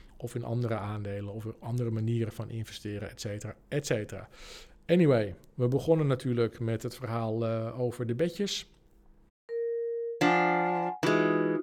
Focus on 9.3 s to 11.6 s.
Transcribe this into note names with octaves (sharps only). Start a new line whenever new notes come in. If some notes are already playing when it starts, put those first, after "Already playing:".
A#4
F3 D4 F#5 G#5
E3 G#3 D#4 F4 F#4